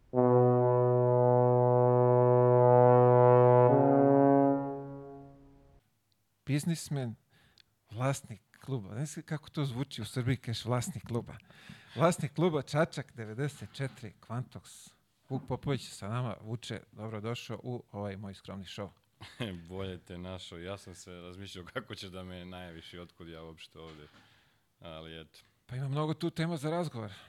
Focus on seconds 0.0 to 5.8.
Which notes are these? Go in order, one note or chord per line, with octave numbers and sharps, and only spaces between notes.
B2
C#3